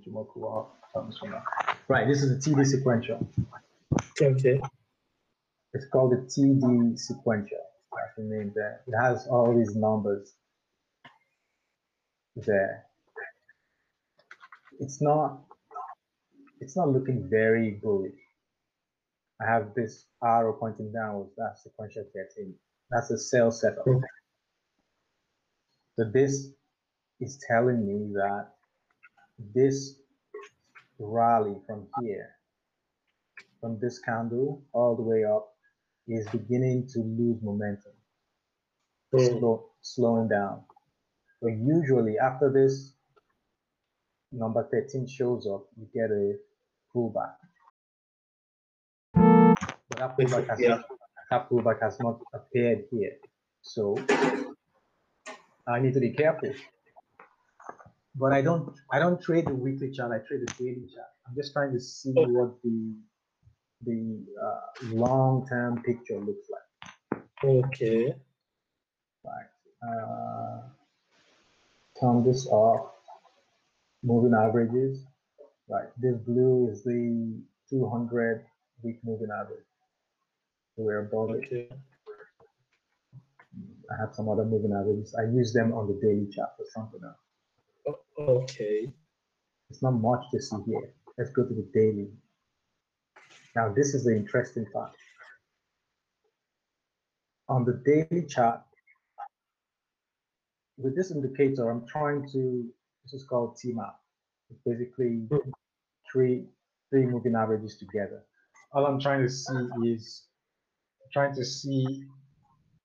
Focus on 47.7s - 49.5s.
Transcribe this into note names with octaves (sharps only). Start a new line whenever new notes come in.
F3 G#3 A#3 A4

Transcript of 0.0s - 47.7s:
Ichimoku off, turn this one off. Right, this is the TD sequential. Okay. It's called the TD sequential. That's the name there. It has all these numbers there. It's not it's not looking very bullish. I have this arrow pointing downwards, that's sequential 13. That's a sell setup. Mhm. So this is telling me that this rally from here, from this candle all the way up, is beginning to lose momentum, Hmm. slow, slowing down. So usually after this number 13 shows up, you get a pullback.